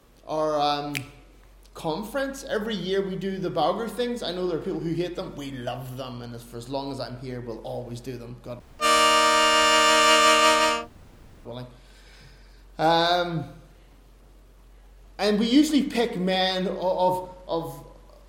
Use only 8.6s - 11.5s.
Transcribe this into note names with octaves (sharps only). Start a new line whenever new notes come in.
A#3 D#4 D5